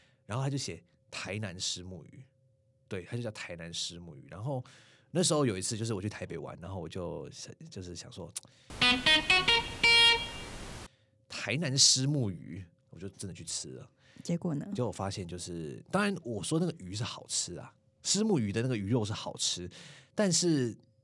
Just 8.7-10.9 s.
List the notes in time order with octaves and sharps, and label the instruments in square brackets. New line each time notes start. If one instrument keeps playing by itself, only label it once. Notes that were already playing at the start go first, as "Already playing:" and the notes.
[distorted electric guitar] B3
D#4
F#4
A#4
A#4